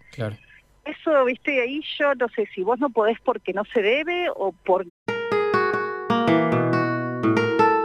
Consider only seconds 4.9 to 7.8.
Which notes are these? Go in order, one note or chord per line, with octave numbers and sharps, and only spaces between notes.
A#4
G#4
F#4
F#4
A#3
E3
B2
F#4
A2
A#4
A4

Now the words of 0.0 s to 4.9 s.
Claro eso, viste, ahí yo no sé si vos no podés porque no se debe o por